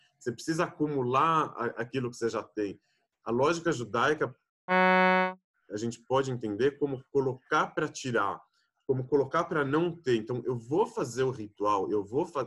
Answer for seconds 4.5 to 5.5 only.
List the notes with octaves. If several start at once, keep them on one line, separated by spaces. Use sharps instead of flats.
F#3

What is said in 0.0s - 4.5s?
Você precisa acumular aquilo que você já tem. A lógica judaica